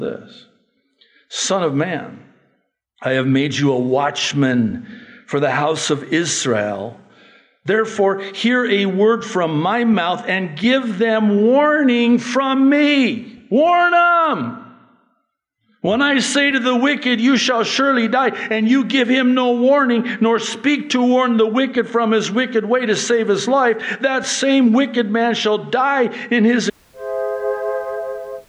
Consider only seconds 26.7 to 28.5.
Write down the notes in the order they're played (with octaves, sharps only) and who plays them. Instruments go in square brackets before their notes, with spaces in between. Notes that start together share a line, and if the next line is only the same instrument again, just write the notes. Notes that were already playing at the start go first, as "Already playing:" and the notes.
[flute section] G#4 C5 E5